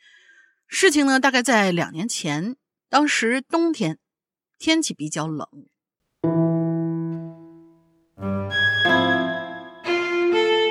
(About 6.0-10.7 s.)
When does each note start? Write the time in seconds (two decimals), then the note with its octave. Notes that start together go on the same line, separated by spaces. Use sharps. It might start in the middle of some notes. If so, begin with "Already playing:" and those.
6.24 E3
8.18 G2 G3
8.51 G#2 G#6
8.85 F3 C4 E4
9.85 F4
10.32 A4